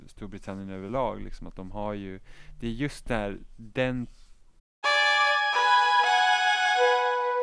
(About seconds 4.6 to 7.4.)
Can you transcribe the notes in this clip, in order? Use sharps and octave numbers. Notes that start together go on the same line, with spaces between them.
D5 G#5
B4
F#5
B4